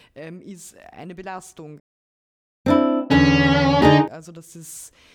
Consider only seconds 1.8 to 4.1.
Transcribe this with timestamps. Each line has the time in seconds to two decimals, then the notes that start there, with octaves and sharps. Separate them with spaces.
2.66 C4 D4 E4
3.11 E2 D3 C#4 D4
3.82 D3 D4 D#4 G#4